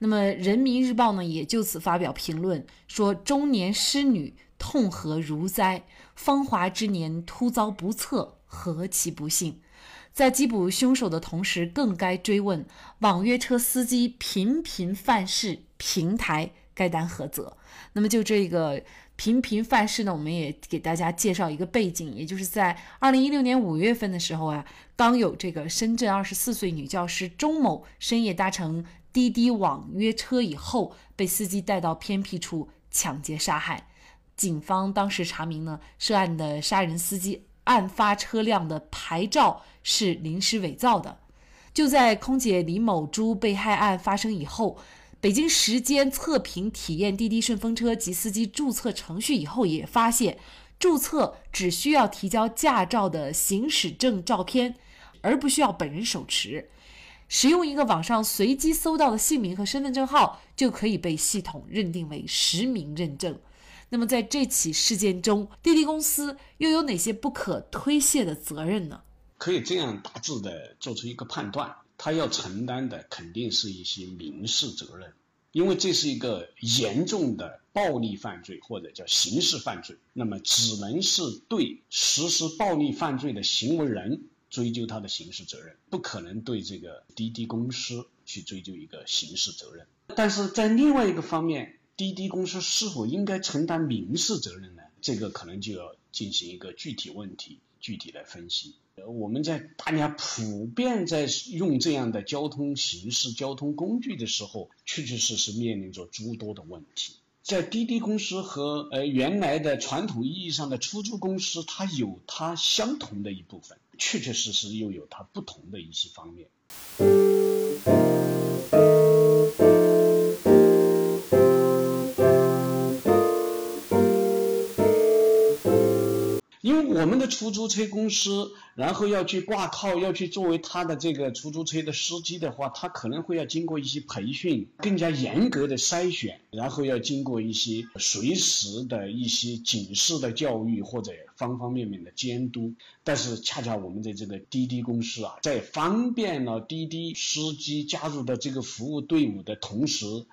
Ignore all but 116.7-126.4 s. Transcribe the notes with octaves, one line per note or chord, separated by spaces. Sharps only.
D3 G3 D4 G4
C3 F3 A#3 D#4 A#4
D#3 A3 D#4 A#4 D#5
F3 A3 D#4 A4 D5
F3 A#3 D#4 G4
C3 F3 C4 G4
C3 F3 C4 G4
A3 D4 F4 A#4 D#5
G3 A#3 F4 A#4
D3 A3 D#4 A#4
A2 G3 C4 F4 A4